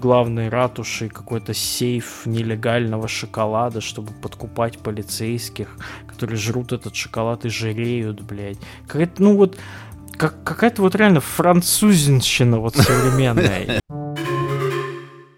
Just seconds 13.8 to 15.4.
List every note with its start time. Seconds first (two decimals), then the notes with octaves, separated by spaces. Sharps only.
13.90 D3
14.17 E4
14.24 C#3 F4
14.48 G#4
14.59 G4
14.70 F4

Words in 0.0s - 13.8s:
главной ратушей какой-то сейф нелегального шоколада, чтобы подкупать полицейских, которые жрут этот шоколад и жиреют, блядь. Какая-то, ну вот, как, какая-то вот реально французинщина вот современная.